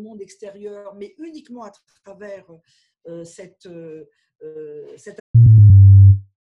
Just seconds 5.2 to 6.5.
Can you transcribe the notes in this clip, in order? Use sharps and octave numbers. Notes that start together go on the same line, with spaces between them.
A#2
A2
G#2
G2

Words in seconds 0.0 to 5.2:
monde extérieur, mais uniquement à travers cette, cette